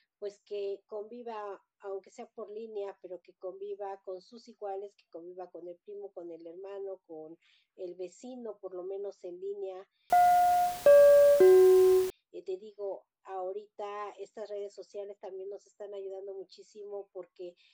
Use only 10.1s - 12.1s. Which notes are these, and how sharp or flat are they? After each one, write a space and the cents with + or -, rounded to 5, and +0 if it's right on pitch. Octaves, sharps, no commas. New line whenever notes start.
F5 +35
D5 -40
F#4 +10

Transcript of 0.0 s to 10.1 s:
Pues que conviva, aunque sea por línea, pero que conviva con sus iguales, que conviva con el primo, con el hermano, con el vecino, por lo menos en línea.